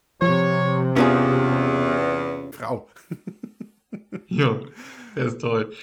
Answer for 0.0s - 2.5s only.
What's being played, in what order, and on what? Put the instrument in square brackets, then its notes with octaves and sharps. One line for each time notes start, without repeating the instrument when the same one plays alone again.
[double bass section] C3 [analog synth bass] F3 [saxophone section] C#5
[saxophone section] E2 [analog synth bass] B3 [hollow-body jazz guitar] C#4 F4 G#4